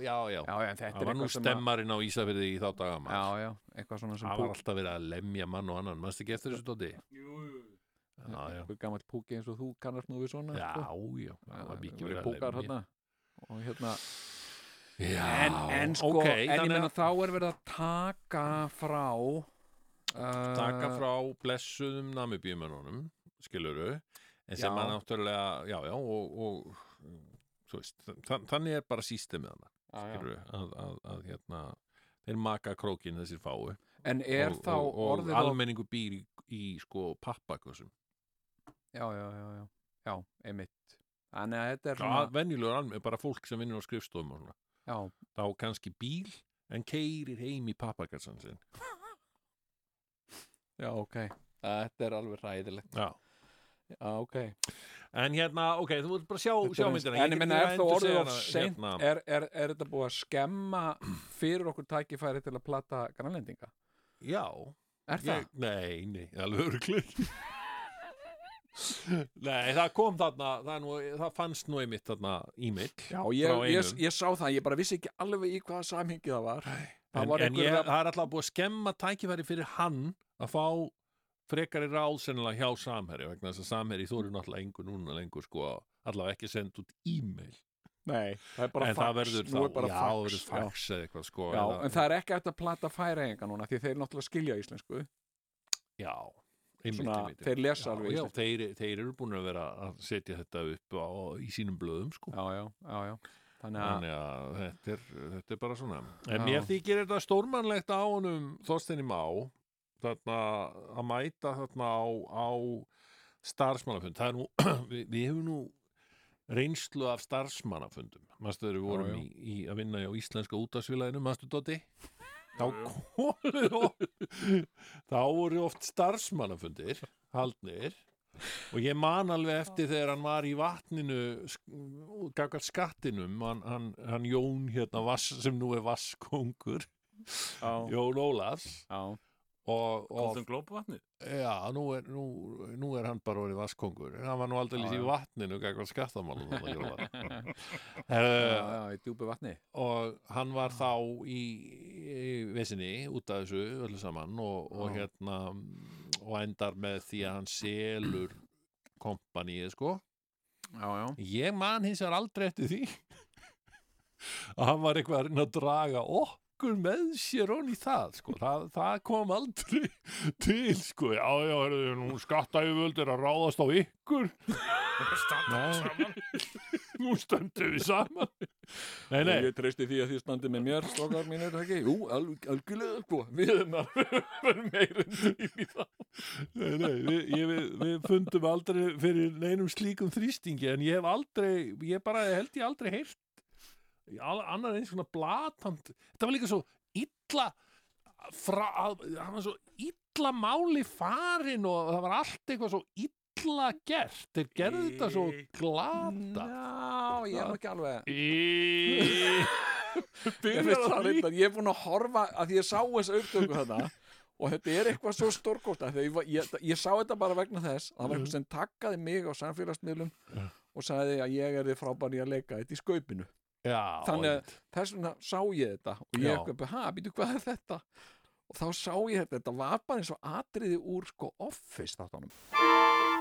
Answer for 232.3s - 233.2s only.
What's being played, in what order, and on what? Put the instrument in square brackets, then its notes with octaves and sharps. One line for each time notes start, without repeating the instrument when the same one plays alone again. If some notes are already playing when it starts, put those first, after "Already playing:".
[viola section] E4 A#4 A5 [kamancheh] C6 [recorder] D6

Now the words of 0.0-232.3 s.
já, já Já, Það er var nú stemmarinn á Ísafirði í þá daga Já, maður já, eitthvað svona sem Það var alltaf verið að lemja mann og annan Manstu ekki eftir þessu dóti? Jú, jú. Gammal púki eins og þú kannast nú við svona já, sko. já Það var mikið verið púkar hérna og hérna Já, en, en sko, ok, en ég að þá er verið að taka frá uh, taka frá blessuðum namibíumennunum skiluru en sem að náttúrulega, já, já og, og veist, þann, þannig er bara hana, já, já. skiluru að, að, að hérna, þeir maka krókin þessir fáu. En er og, þá og, og orðið á- almenningu býr í, í sko pappakössum Já, já, já, já, já, einmitt. Þannig að þetta er svona venjulegur almenn, bara fólk sem vinnur á skrifstofum og svona, Já, þá kannski bíl en keirir heim í pappakassan sinn. Já, ok. Þetta er alveg ræðilegt Já, Já, ok. En hérna, ok, þú ert bara sjá, sjá myndina. En ég menna, er það orðið of seint hérna, er, er, er þetta búið að skemma fyrir okkur tækifæri til að plata grænlendinga? Já, Er það? Ég, nei, nei, alveg örglir Nei, það kom þarna það, nú, það fannst nú einmitt þarna e-mail Já, ég, ég, ég sá það, ég bara vissi ekki alveg í hvaða samhengi það var. Það en, var en það er alltaf búið að skemma tækifæri fyrir hann að fá frekari ráð sennilega hjá Samherji vegna þess að Samherji þú eru náttúrulega engur núna lengur sko allavega ekki sendt út e-mail. Nei, það er bara en fax. það verður er þá, bara já, fax, það verður fax eða eitthvað sko Já, eða, en það er ekki hægt að plata færaenga núna því þeir náttúrulega skilja íslensku. Já, einmitt, Svona, einmitt, þeir lesa já, alveg já, þeir, þeir eru búin að vera að setja þetta upp á, í sínum blöðum sko. Já, já, já, já. Þannig að, Þannig að þetta er, þetta er bara svona. En mér þykir þetta stórmannlegt á honum Þorsteini Má þarna að mæta þarna á, á starfsmannafund. Það er nú, við, við hefum nú reynslu af starfsmannafundum. Mastu þegar við vorum já. í, í að vinna á íslenska útafsfélaginu, Mastu Dóti þá komið oft þá voru oft starfsmannafundir haldnir. Og ég man alveg eftir þegar hann var í vatninu gaggar skattinum hann, hann, hann Jón hérna vass, sem nú er vaskongur já, Jón Ólafs. Já og, og Golden Globe vatnið já, nú er, nú, nú er hann bara orðið vaskongur hann var nú aldrei Já, í já. vatninu gaggar skattamálum já, uh, já, í djúpi vatni. og hann var þá í, í vesinni út af þessu öllu saman og, og Já. hérna og endar með því að hann selur kompaníið sko. Já, já, ég man hins vegar aldrei eftir því að hann var eitthvað að reyna að draga okkur með sér í það sko, það, það kom aldrei til sko, já já, heyrðu, nú skattæfjöld er að ráðast á ykkur. Standa saman. Nú stöndum við saman. Nei, nei, ég treysti því að þið standið með mér, strókar mínir, ekki? Jú, alg, algjörlega, sko, við erum að vera meirinn í það. Nei, nei, við, ég, við, við fundum aldrei fyrir neinum slíkum þrýstingi en ég hef aldrei, ég bara held ég aldrei al- annar eins svona blatant. Þetta var líka svo illa fra, hann var svo illa máli farin og það var allt eitthvað svo illa gert. Þeir gerðu þetta svo glata. Já, ég er nú ekki alveg. Ég, það er búin að horfa að því ég sá þessa upptöku þarna og þetta er eitthvað svo stórkóta þegar ég, var- ég, ég sá þetta bara vegna þess að það var eitthvað sem takkaði mig á samfélagsmiðlum og sagði að ég er þið frábær í að leika þetta í skaupinu Já, þannig að þess vegna sá ég þetta og ég Já. eitthvað, ha, býtu hvað er þetta? Og þá sá ég þetta, þetta var bara eins og atriði úr sko office þáttanum